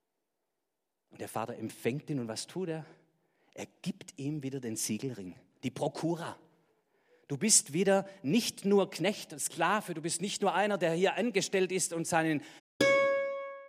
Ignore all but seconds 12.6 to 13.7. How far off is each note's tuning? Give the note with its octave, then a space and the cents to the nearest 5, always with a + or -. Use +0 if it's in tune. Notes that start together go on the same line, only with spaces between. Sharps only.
C#5 -5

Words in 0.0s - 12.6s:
Und der Vater empfängt ihn und was tut er? Er gibt ihm wieder den Siegelring, die Prokura. Du bist wieder nicht nur Knecht Sklave, du bist nicht nur einer, der hier angestellt ist und seinen